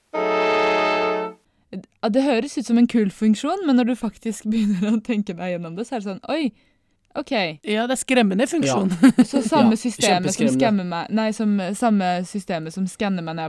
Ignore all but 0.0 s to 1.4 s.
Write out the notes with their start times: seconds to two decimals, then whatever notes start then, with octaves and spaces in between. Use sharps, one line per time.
0.15 F#3 A3 D#4 G#4 A4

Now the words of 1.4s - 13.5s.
Det høres ut som en kul funksjon, men når du faktisk begynner å tenke deg gjennom det, så er det sånn Oi, OK. Ja, det er skremmende funksjon. Så samme Ja, systemet som skammer meg Nei, som, samme systemet som skanner meg når